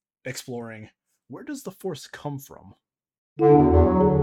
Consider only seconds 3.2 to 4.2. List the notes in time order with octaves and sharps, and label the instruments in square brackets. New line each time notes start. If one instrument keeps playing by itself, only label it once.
[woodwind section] D3 [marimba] E4
[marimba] D4
[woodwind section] E2
[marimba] F#4
[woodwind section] E2
F#3
[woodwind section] D3 [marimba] G#4